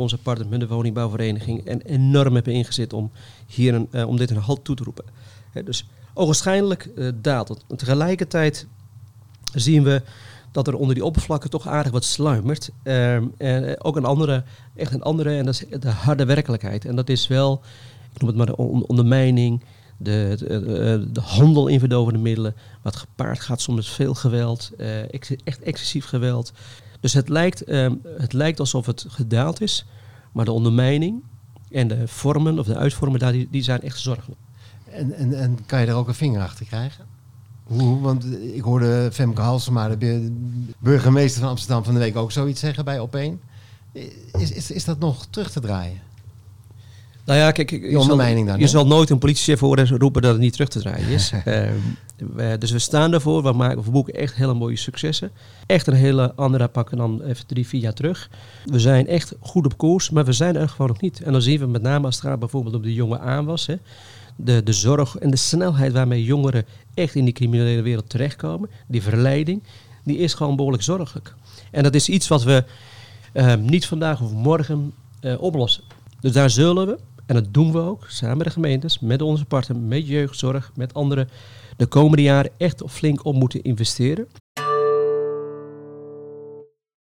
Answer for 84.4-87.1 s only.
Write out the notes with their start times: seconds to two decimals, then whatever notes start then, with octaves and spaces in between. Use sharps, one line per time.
84.57 A2 D3 D5